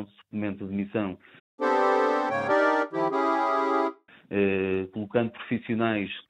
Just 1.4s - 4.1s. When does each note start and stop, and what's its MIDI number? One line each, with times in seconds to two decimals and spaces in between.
1.61 2.29 59
1.61 2.29 60
1.61 2.29 62
1.61 2.29 67
1.61 2.29 69
1.61 2.29 72
2.30 2.47 44
2.30 2.47 49
2.30 2.47 58
2.30 2.47 73
2.30 2.47 79
2.48 2.82 62
2.48 2.82 63
2.48 2.82 67
2.48 2.82 70
2.48 2.82 74
2.93 3.08 51
2.93 3.08 53
2.93 3.08 64
2.93 3.08 67
3.11 3.87 61
3.11 3.87 64
3.11 3.87 67
3.11 3.87 68